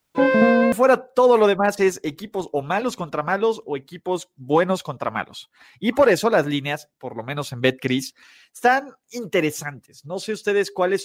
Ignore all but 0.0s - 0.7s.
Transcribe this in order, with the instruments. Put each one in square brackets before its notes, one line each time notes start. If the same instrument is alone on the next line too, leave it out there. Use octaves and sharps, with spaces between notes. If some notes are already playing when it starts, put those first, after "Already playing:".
[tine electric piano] C#4 [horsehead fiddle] C5
[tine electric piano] A3
A#3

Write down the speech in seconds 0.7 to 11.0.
fuera, todo lo demás es equipos o malos contra malos o equipos buenos contra malos. Y por eso las líneas, por lo menos en BetCris, están interesantes. No sé ustedes cuál es